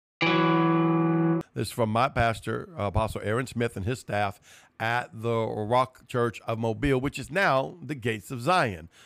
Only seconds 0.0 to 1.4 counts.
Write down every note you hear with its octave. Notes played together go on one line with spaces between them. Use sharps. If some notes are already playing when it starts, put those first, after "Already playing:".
E3 F#3